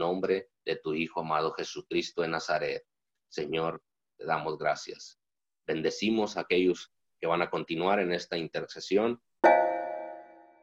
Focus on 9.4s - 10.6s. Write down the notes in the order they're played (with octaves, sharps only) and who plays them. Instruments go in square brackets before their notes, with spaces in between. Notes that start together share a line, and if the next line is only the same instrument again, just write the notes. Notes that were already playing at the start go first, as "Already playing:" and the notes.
[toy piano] E4 C5 C#5 D#5 F5 G#5